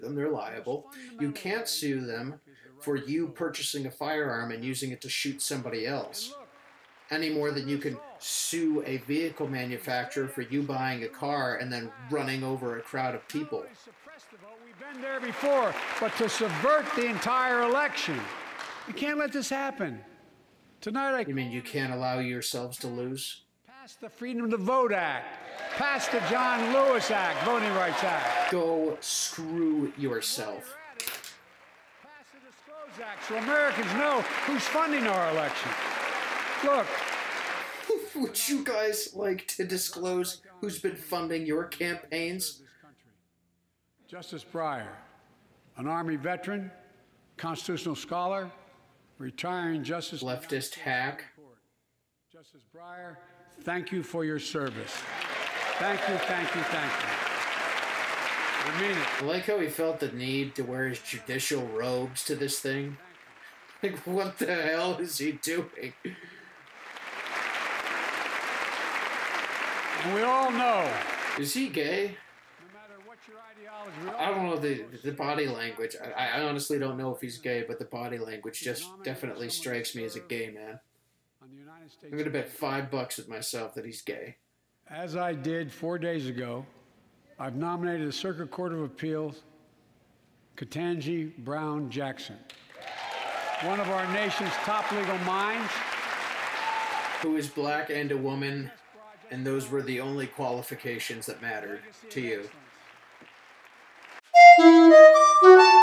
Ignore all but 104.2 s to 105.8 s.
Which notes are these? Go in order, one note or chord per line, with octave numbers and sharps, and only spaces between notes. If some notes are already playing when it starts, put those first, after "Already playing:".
F5
E4
D#5
D6
F#4
A5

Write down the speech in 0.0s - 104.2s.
them. They're liable. You can't sue them for you purchasing a firearm and using it to shoot somebody else. Any more than you can sue a vehicle manufacturer for you buying a car and then running over a crowd of people. Suppress the vote. We've been there before, but to subvert the entire election, we can't let this happen. Tonight, I You mean you can't allow yourselves to lose? Pass the Freedom to Vote Act, pass the John Lewis Act, Voting Rights Act, Go screw yourself. pass the Disclose Act, so Americans know who's funding our election. Look, Would you guys like to disclose who's been funding your campaigns? Justice Breyer, an Army veteran, constitutional scholar, retiring Justice. Leftist hack. Justice Breyer, thank you for your service. Thank you, thank you, thank you. I mean it. I like how he felt the need to wear his judicial robes to this thing. Like, what the hell is he doing? And we all know, Is he gay? no matter what your ideology, I don't know the the body language. I, I honestly don't know if he's gay, but the body language just definitely strikes me as a gay man. On the United States. I'm gonna bet five bucks with myself that he's gay. As I did four days ago, I've nominated the Circuit Court of Appeals Ketanji Brown Jackson, one of our nation's top legal minds. Who is black and a woman, and those were the only qualifications that mattered to you.